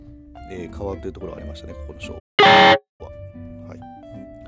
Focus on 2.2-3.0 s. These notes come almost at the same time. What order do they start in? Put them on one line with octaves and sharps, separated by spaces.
G#4 G5 C#5